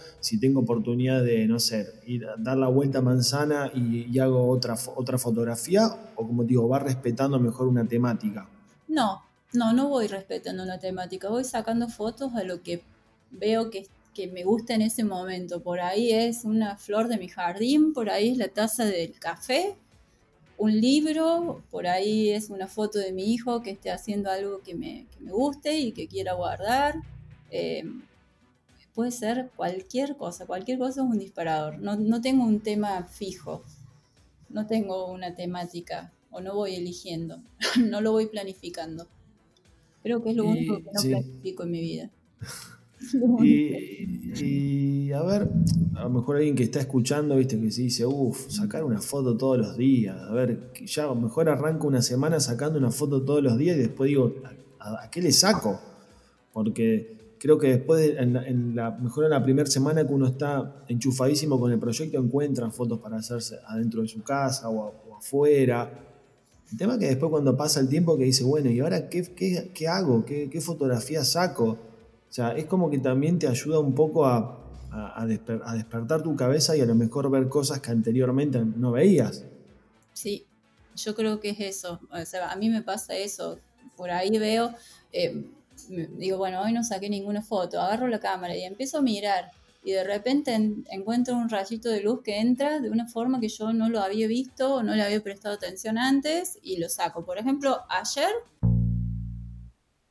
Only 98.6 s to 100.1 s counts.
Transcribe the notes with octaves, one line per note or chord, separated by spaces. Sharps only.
A#1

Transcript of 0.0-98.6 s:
si tengo oportunidad de, no sé, ir a dar la vuelta a manzana y, hago otra, otra fotografía, o como digo, va respetando mejor una temática? No, no, no voy respetando una temática, voy sacando fotos a lo que veo que, que me gusta en ese momento. Por ahí es una flor de mi jardín, por ahí es la taza del café, un libro, por ahí es una foto de mi hijo que esté haciendo algo que me, guste y que quiera guardar. Eh, puede ser cualquier cosa, cualquier cosa es un disparador. No, tengo un tema fijo, no tengo una temática o no voy eligiendo, no lo voy planificando. Creo que es lo único que no planifico en mi vida. Y, a ver, a lo mejor alguien que está escuchando, viste, que se dice, uff, sacar una foto todos los días. A ver, ya a lo mejor arranco una semana sacando una foto todos los días y después digo, ¿a, qué le saco? Porque creo que después, en la, mejor en la primera semana que uno está enchufadísimo con el proyecto, encuentra fotos para hacerse adentro de su casa o, afuera. El tema es que después cuando pasa el tiempo que dice, bueno, ¿y ahora qué, qué, hago? ¿Qué, ¿Qué fotografía saco? Sea, es como que también te ayuda un poco a, a, despertar tu cabeza y a lo mejor ver cosas que anteriormente no veías. Sí, yo creo que es eso. O sea, a mí me pasa eso. Por ahí veo, eh, digo, bueno, hoy no saqué ninguna foto, agarro la cámara y empiezo a mirar. Y de repente encuentro un rayito de luz que entra de una forma que yo no lo había visto o no le había prestado atención antes y lo saco. Por ejemplo, ayer